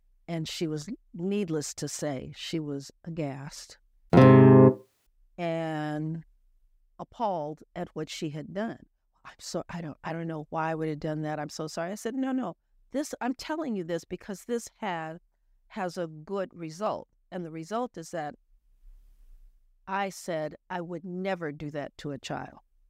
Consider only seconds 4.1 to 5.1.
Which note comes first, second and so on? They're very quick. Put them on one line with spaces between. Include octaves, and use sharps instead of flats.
F2 C3 G#2